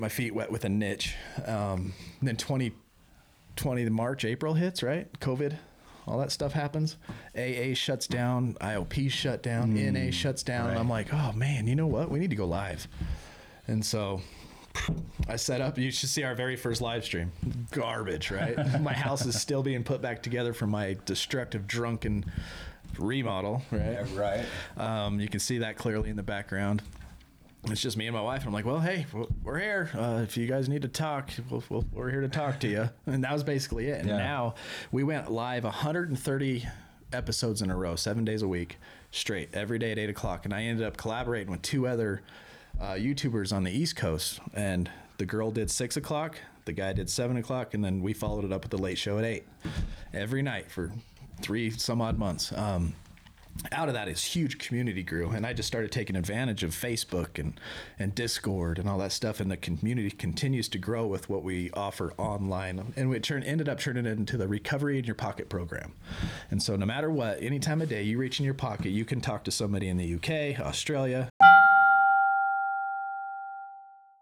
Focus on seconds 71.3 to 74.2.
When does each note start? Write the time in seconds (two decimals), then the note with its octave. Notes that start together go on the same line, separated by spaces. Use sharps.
71.40 G5 F6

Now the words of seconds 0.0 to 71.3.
my feet wet with a niche um, then 2020 the march april hits right covid all that stuff happens aa shuts down iop shut down na shuts down and i'm like oh man you know what we need to go live and so I set up. You should see our very first live stream. Garbage, right? my house is still being put back together from my destructive, drunken remodel, right? Right. Um, you can see that clearly in the background. It's just me and my wife. And I'm like, well, hey, we're- we're here. Uh, if you guys need to talk, we'll, we'll, we're here to talk to you. And that was basically it. And Yeah. now we went live 130 episodes in a row, seven days a week, straight, every day at eight o'clock. And I ended up collaborating with two other uh, YouTubers on the East Coast. And the girl did six o'clock, the guy did seven o'clock, and then we followed it up with the late show at eight every night for three some odd months. Um, out of that is huge community grew and i just started taking advantage of facebook and and discord and all that stuff and the community continues to grow with what we offer online. And we turned ended up turning it into the recovery in your pocket program. And so no matter what any time of day you reach in your pocket you can talk to somebody in the uk australia